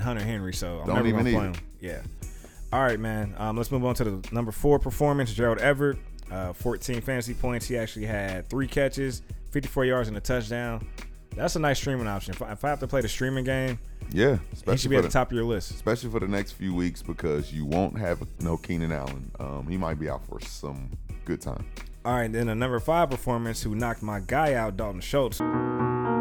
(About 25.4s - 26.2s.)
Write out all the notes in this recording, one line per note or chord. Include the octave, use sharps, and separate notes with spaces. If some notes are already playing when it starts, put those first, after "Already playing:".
Already playing: B2 A#3 D#4
B2
B2
A#3